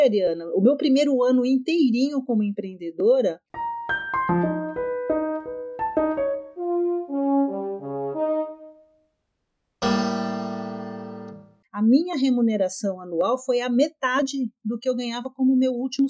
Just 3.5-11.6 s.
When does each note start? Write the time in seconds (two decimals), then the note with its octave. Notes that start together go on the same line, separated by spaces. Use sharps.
3.54 A#5
3.89 G6
4.14 C6
4.29 F3
4.43 D#4
4.76 B4
5.10 D#4
5.46 B4
5.79 A5
5.97 D#4
6.17 C#5
6.57 F4
7.10 C#4
7.48 G3
7.80 C#3
8.15 D#4
9.82 A2 G3 A#3